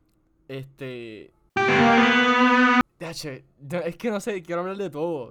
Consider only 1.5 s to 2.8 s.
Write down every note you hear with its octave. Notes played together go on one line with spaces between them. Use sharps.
G4
B3
A#3
B3